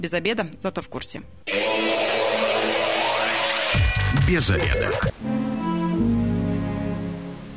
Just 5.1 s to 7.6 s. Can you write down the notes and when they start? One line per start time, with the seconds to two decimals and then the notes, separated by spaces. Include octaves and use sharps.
5.20 A2 C#3 C4
5.58 F3 E4
5.98 G#1 C#3 F3 G#3 A#3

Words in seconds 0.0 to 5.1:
без обеда, зато в курсе. Без обеда.